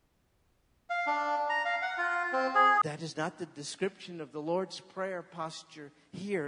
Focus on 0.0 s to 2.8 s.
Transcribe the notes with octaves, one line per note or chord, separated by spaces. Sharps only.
F5
D4
A#5
F5
F#5
F4
C4
G#4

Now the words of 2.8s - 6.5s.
that is not the description of the Lord's Prayer posture here,